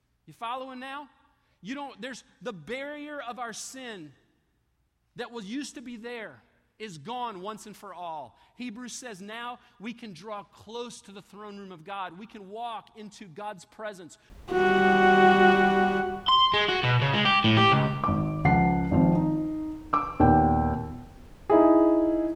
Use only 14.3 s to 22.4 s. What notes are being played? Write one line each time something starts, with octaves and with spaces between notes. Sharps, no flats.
G3 F#4
C6
G#3
F#4
B2
C#3
G#3
G4
A2
G4
C#2
G#1 D6
C#2 F3 F#5 C7
G#1 F3 C4
D#4
D6 E6
D#2 A#2 B3 G5
D#4 E4 G#4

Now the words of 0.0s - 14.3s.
You following now? You don't, there's the barrier of our sin that was used to be there is gone once and for all. Hebrews says now we can draw close to the throne room of God. We can walk into God's presence.